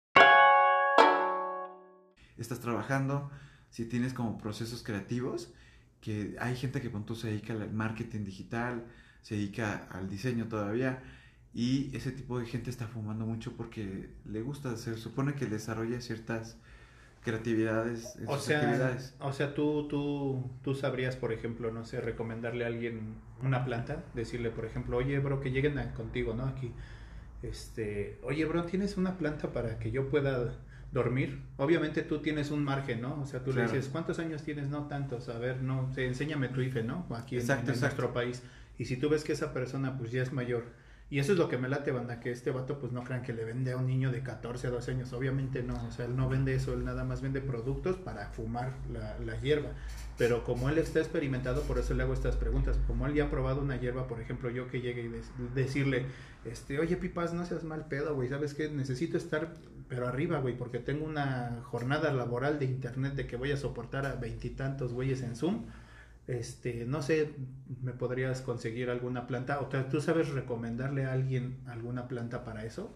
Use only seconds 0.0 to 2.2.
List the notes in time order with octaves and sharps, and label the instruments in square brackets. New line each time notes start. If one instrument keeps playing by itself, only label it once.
[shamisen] G4 F5 [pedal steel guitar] C#5 F#5 G#5
[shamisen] F#3 D4 E4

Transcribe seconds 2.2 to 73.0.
estás trabajando, si tienes como procesos creativos. Que hay gente que punto se dedica al marketing digital, se dedica al diseño todavía. Y ese tipo de gente está fumando mucho porque le gusta. Se supone que desarrolla ciertas creatividades en O sus sea, actividades. o sea tú, tú, tú sabrías, por ejemplo, no sé, recomendarle a alguien una planta, decirle, por ejemplo, oye, bro, que lleguen a- contigo, ¿no? Aquí, este, oye, bro, ¿tienes una planta para que yo pueda dormir? Obviamente tú tienes un margen, ¿no? O sea, tú Claro. le dices, ¿cuántos años tienes? No tantos, a ver, no, sé, enséñame tu IFE, ¿no? Aquí en- Exacto, en, exacto. nuestro país. Y si tú ves que esa persona, pues ya es mayor, y eso es lo que me late, banda, que este vato, pues no crean que le vende a un niño de 14 a 12 años. Obviamente no, o sea, él no vende eso, él nada más vende productos para fumar la, hierba. Pero como él está experimentado, por eso le hago estas preguntas. Como él ya ha probado una hierba, por ejemplo, yo que llegue y decirle, este, oye, Pipas, no seas mal pedo, güey, ¿sabes qué? Necesito estar, pero arriba, güey, porque tengo una jornada laboral de internet de que voy a soportar a veintitantos güeyes en Zoom. Este, no sé, ¿me podrías conseguir alguna planta? O sea, ¿tú sabes recomendarle a alguien alguna planta para eso?